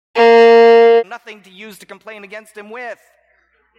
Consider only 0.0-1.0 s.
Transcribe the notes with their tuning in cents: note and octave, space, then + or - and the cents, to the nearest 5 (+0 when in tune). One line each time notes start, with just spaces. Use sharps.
A#3 -15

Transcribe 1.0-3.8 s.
nothing to use to complain against Him with.